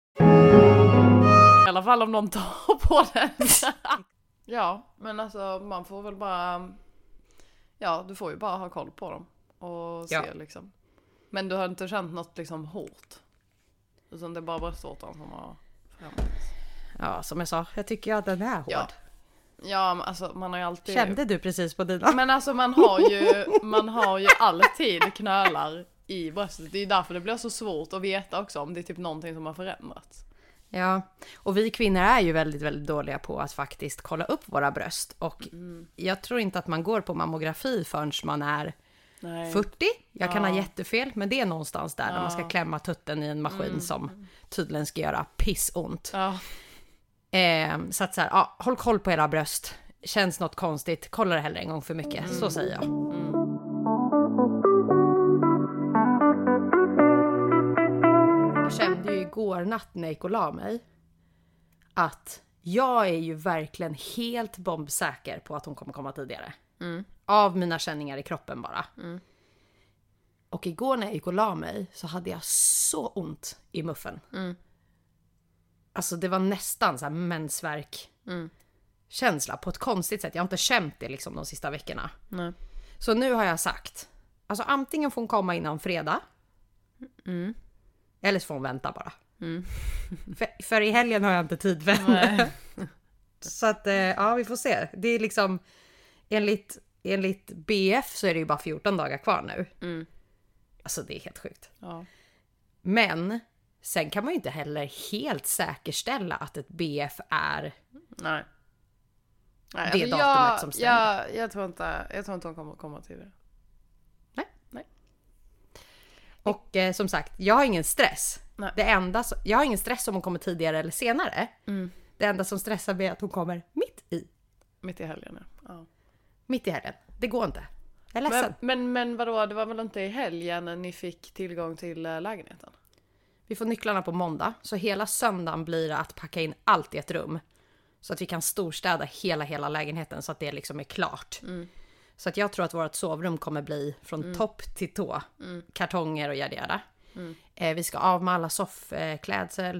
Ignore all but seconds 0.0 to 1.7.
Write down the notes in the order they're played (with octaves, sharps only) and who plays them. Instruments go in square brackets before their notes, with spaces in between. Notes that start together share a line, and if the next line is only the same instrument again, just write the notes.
[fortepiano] E2 G#2 [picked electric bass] E3 [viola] G#4 C#5
[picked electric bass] G#2 G#3 [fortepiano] C3 F#3
[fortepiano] F3 B3
[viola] D#5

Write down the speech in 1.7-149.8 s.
alla fall om någon tar på den. ja, men alltså man får väl bara... Ja, du får ju bara ha koll på dem och se ja. liksom. Men du har inte känt något liksom hårt? Utan det är bara bröstvårtan som har förändrats? Ja, som jag sa, jag tycker att den är hård. Ja. Ja, men alltså man har ju alltid... Kände du precis på dina? Men alltså man har ju, man har ju alltid knölar i bröstet. Det är därför det blir så svårt att veta också om det är typ någonting som har förändrats. Ja, och vi kvinnor är ju väldigt, väldigt dåliga på att faktiskt kolla upp våra bröst. Och mm. jag tror inte att man går på mammografi förrän man är Nej. 40. Jag ja. kan ha jättefel, men det är någonstans där ja. när man ska klämma tutten i en maskin mm. som tydligen ska göra pissont. Ja. Eh, så att så här, ja, håll koll på era bröst. Känns något konstigt, kolla det hellre en gång för mycket. Mm. Så säger jag. Mm. Jag kände ju igår natt när jag gick och la mig att jag är ju verkligen helt bombsäker på att hon kommer komma tidigare. Mm. Av mina känningar i kroppen bara. Mm. Och igår när jag gick och la mig så hade jag så ont i muffen. Mm. Alltså det var nästan så här mensvärk mm. känsla på ett konstigt sätt. Jag har inte känt det liksom de sista veckorna. Nej. Så nu har jag sagt, alltså antingen får hon komma innan fredag. Mm. Eller så får hon vänta bara. Mm. för, för, i helgen har jag inte tid för henne. så att eh, ja, vi får se. Det är liksom enligt, enligt BF så är det ju bara 14 dagar kvar nu. Mm. Alltså det är helt sjukt. Ja. Men Sen kan man ju inte heller helt säkerställa att ett BF är Nej. Nej, det alltså datumet jag, som stämmer. Jag, jag, tror inte, jag tror inte hon kommer komma till det. Nej. Nej. Och eh, som sagt, jag har ingen stress. Nej. Det enda, jag har ingen stress om hon kommer tidigare eller senare. Mm. Det enda som stressar mig är att hon kommer mitt i. Mitt i helgen, ja. Mitt i helgen. Det går inte. Jag är ledsen. Men, men, men vadå, det var väl inte i helgen ni fick tillgång till eh, lägenheten? Vi får nycklarna på måndag, så hela söndagen blir det att packa in allt i ett rum. Så att vi kan storstäda hela, hela lägenheten så att det liksom är klart. Mm. Så att jag tror att vårt sovrum kommer bli från mm. topp till tå. Mm. Kartonger och yada Eh, vi ska av med alla soffklädsel,